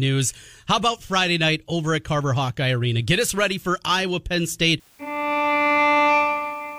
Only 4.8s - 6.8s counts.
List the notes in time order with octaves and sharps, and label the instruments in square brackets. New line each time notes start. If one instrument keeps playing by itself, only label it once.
[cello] D4